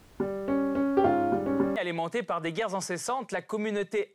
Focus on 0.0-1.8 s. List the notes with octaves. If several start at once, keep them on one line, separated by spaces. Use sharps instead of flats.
G3
C#4
C#4
G4
G#2 F4
G3
C#4
G3